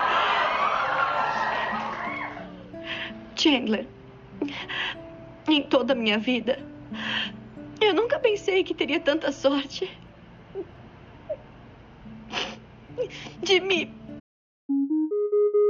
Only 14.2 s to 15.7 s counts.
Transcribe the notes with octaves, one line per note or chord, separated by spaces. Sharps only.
C#4
D#4
G#4
G#4
G#4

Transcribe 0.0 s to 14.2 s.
Chandler, em toda a minha vida, eu nunca pensei que teria tanta sorte de me